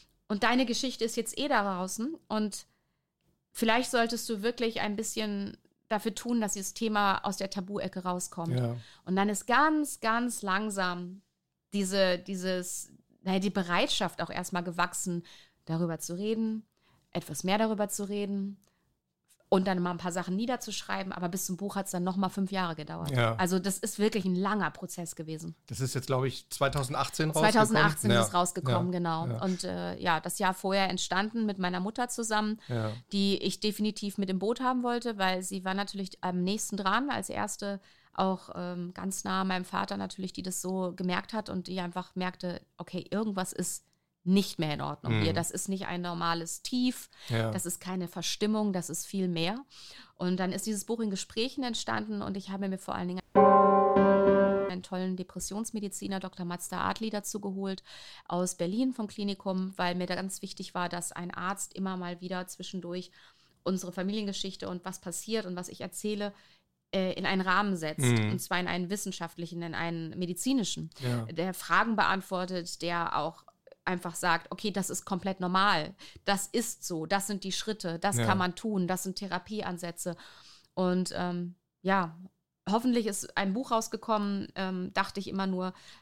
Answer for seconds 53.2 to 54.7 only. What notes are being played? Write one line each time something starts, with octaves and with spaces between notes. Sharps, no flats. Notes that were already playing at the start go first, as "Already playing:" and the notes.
G3 G#4 C#5 G5 C6
G3
G3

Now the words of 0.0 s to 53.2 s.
Und deine Geschichte ist jetzt eh da draußen. Und vielleicht solltest du wirklich ein bisschen dafür tun, dass dieses Thema aus der Tabu-Ecke rauskommt. Ja. Und dann ist ganz, ganz langsam diese, dieses, naja, die Bereitschaft auch erstmal gewachsen, darüber zu reden, etwas mehr darüber zu reden, und dann mal ein paar Sachen niederzuschreiben. Aber bis zum Buch hat es dann noch mal fünf Jahre gedauert. Ja. Also das ist wirklich ein langer Prozess gewesen. Das ist jetzt, glaube ich, 2018 rausgekommen. 2018 ja. ist rausgekommen, ja. genau. Und äh, ja, das Jahr vorher entstanden mit meiner Mutter zusammen, die ich definitiv mit im Boot haben wollte, weil sie war natürlich am nächsten dran als erste auch ähm, ganz nah meinem Vater natürlich, die das so gemerkt hat und die einfach merkte, okay, irgendwas ist nicht mehr in Ordnung mhm. hier. Das ist nicht ein normales Tief, ja. das ist keine Verstimmung, das ist viel mehr. Und dann ist dieses Buch in Gesprächen entstanden und ich habe mir vor allen Dingen